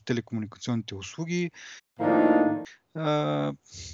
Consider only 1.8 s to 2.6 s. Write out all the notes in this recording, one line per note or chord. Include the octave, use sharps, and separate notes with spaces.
A2 D#3 F3 A#3 D4 D#4